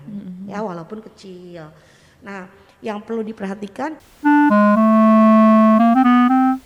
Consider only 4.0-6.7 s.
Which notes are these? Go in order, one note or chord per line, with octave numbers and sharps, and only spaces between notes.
D4
G#3
A3
A#3
C4
B3
C4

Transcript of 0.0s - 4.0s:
mm-hmm. ya walaupun kecil. Nah yang perlu diperhatikan